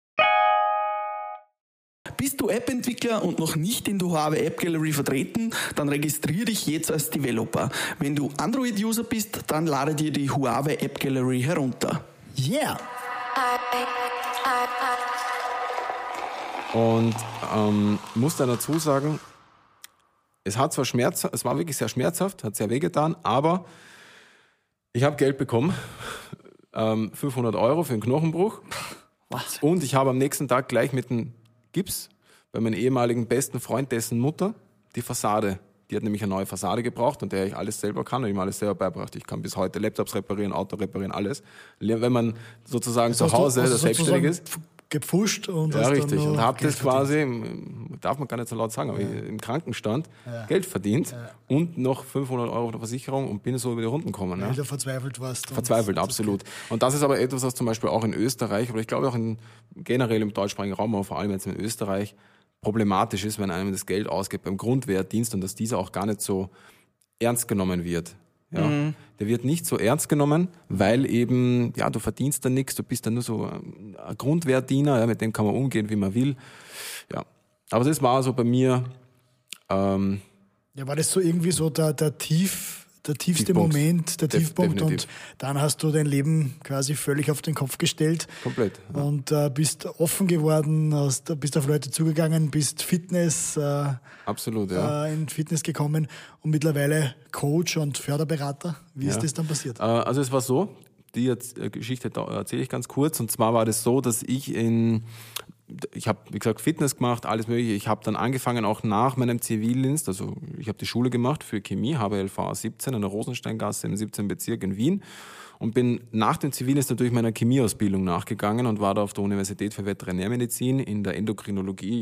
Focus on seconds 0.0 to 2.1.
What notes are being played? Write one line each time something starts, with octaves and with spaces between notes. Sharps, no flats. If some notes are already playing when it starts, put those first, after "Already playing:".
D#5 F#5 G#5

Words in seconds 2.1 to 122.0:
Bist du App-Entwickler und noch nicht in der Huawei App Gallery vertreten, dann registriere dich jetzt als Developer. Wenn du Android-User bist, dann lade dir die Huawei App Gallery herunter. Yeah! Und ähm, muss dann dazu sagen, es hat zwar Schmerz, es war wirklich sehr schmerzhaft, hat sehr wehgetan, aber ich habe Geld bekommen, ähm, 500 Euro für einen Knochenbruch. Was? Und ich habe am nächsten Tag gleich mit dem Gips bei meinem ehemaligen besten Freund, dessen Mutter, die Fassade. Die hat nämlich eine neue Fassade gebraucht und der ich alles selber kann und ihm alles selber beibracht. Ich kann bis heute Laptops reparieren, Auto reparieren, alles. Wenn man sozusagen zu Hast du- Hause das selbstständig ist. gepfuscht und Ja, richtig. Und habe Geld das quasi, im- darf man gar nicht so laut sagen, aber im Krankenstand Geld verdient und noch 500 Euro der Versicherung und bin so über die Runden gekommen. Weil Ja. du verzweifelt warst. Verzweifelt, absolut. Und das ist aber etwas, was zum Beispiel auch in Österreich, aber ich glaube auch in, generell im deutschsprachigen Raum, aber vor allem jetzt in Österreich, problematisch ist, wenn einem das Geld ausgeht beim Grundwehrdienst und dass dieser auch gar nicht so ernst genommen wird. Ja, Der wird nicht so ernst genommen, weil eben, ja, du verdienst da nichts, du bist dann nur so ähm, ein Grundwehrdiener, ja, mit dem kann man umgehen, wie man will. Ja, aber das war so bei mir, ähm, Ja, war das so irgendwie so der, der Tief, der tiefste Tiefpunkt. Moment, der Def- Tiefpunkt definitiv. und dann hast du dein Leben quasi völlig auf den Kopf gestellt. komplett. Ja. Und äh, bist offen geworden, hast, bist auf Leute zugegangen, bist Fitness, äh, Absolut, ja. äh, in Fitness gekommen und mittlerweile Coach und Förderberater. Wie ist Ja. das dann passiert? Äh, Also es war so, die äh, Geschichte erzähle ich ganz kurz. Und zwar war das so, dass ich in, ich habe, wie gesagt, Fitness gemacht, alles mögliche. Ich habe dann angefangen, auch nach meinem Zivildienst, also ich habe die Schule gemacht für Chemie, habe LVA 17 in der Rosensteingasse im 17. Bezirk in Wien und bin nach dem Zivildienst natürlich meiner Chemieausbildung nachgegangen und war da auf der Universität für Veterinärmedizin in der Endokrinologie.